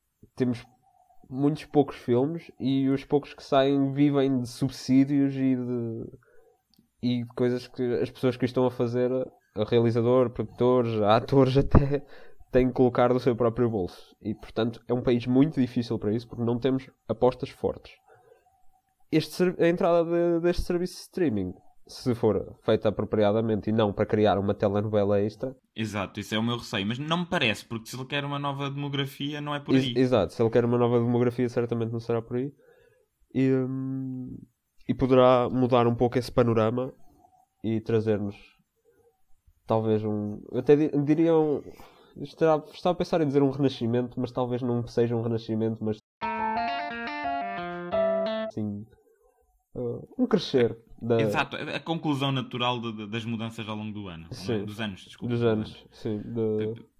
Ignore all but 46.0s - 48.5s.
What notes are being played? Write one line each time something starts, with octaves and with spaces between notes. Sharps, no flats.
A3 A#5
A5
A#3 F5
C#4
D4
A#3
D4
C#4 F5
G3
F3
G3 E5
A3